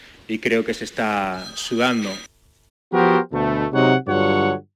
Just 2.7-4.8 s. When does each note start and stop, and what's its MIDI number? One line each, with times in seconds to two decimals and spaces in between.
2.93 3.19 53
2.93 3.19 59
2.93 3.19 66
2.93 3.19 67
2.93 3.19 70
2.93 3.19 72
3.33 3.65 38
3.33 3.65 47
3.33 3.65 57
3.73 3.95 48
3.73 3.95 54
3.73 3.95 56
3.73 3.95 63
3.73 3.95 73
3.73 3.95 78
4.08 4.54 43
4.08 4.54 50
4.08 4.54 54
4.08 4.54 65
4.08 4.54 73
4.08 4.54 78